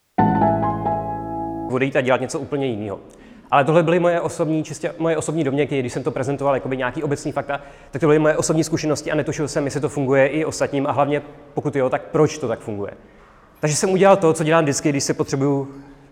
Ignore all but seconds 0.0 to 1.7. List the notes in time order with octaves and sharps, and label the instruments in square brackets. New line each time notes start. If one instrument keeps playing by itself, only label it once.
[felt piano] A1 A2 G#3 F#5 A5
A5
E5 G#5
G#5 C6
E5 G#5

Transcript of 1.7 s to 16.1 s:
odejít a dělat něco úplně jiného. Ale tohle byly moje osobní, čistě moje osobní domněnky, když jsem to prezentoval jako nějaký obecný fakta, tak to byly moje osobní zkušenosti a netušil jsem, jestli to funguje i ostatním a hlavně pokud jo, tak proč to tak funguje. Takže jsem udělal to, co dělám vždycky, když si potřebuju